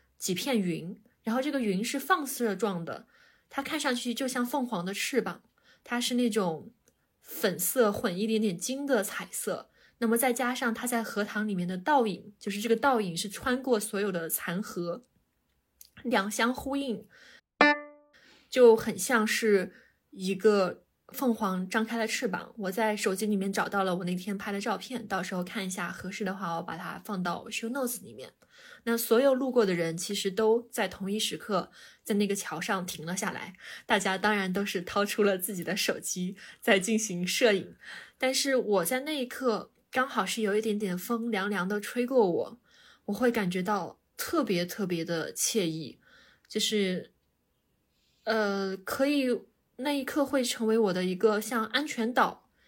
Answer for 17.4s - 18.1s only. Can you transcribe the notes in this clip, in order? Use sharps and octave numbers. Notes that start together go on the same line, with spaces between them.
D4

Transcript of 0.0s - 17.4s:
几片云，然后这个云是放射状的，它看上去就像凤凰的翅膀，它是那种粉色混一点点金的彩色。那么再加上它在荷塘里面的倒影，就是这个倒影是穿过所有的残荷，两相呼应，